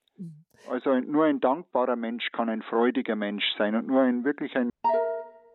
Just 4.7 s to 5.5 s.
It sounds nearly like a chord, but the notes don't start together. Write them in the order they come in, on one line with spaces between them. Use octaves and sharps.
A#5 E5 A#4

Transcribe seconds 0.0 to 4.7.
Mhm. Also nur ein dankbarer Mensch kann ein freudiger Mensch sein und nur ein wirklich ein